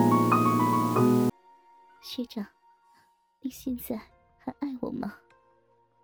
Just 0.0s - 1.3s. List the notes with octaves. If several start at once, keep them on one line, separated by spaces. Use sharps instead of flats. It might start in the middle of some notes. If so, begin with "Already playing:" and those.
Already playing: A#2 F3 G#3 B3 G#5 A#5
C#6
D#6
C#6
B5
C#6
B2 G#3 B3 D#6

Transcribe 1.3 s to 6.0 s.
：“学长，你现在还爱我吗？”